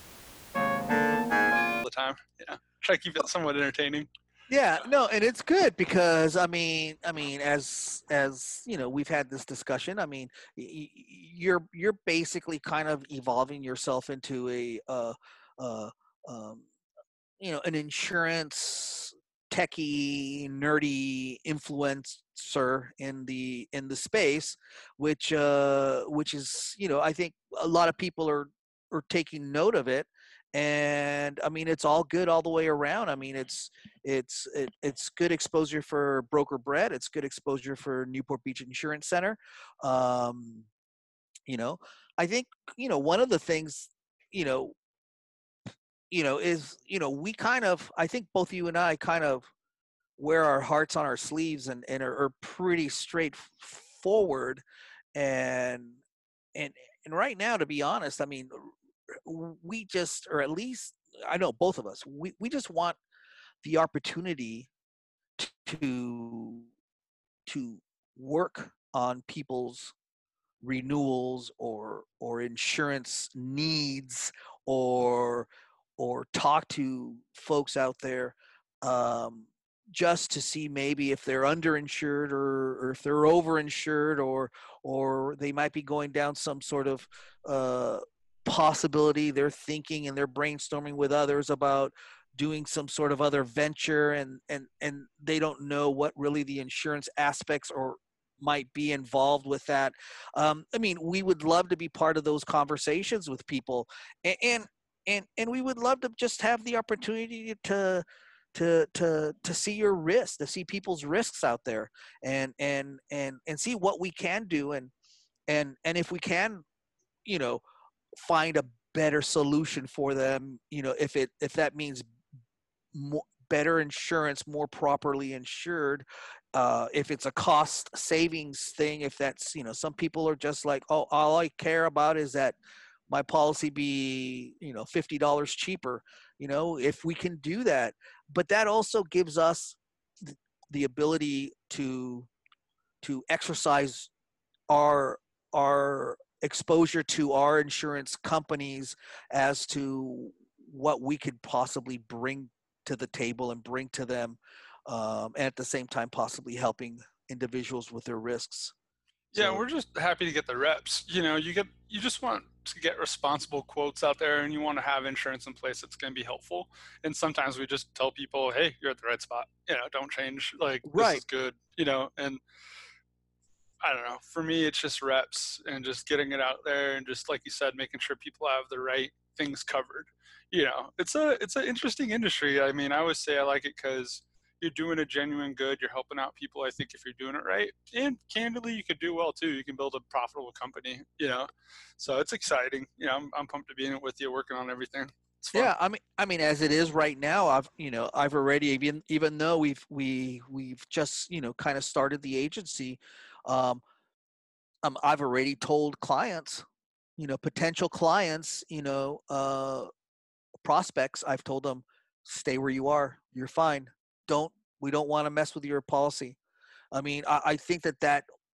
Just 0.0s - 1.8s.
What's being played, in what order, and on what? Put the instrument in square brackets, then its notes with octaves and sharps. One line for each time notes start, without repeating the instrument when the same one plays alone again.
[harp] D#2 G#2 C3 [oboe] C#5
[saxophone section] D3 [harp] A#3 D#4 A#4 [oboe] A5
[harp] E2
[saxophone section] G#2 [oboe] G#5
[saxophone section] C#3 F4 [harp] D5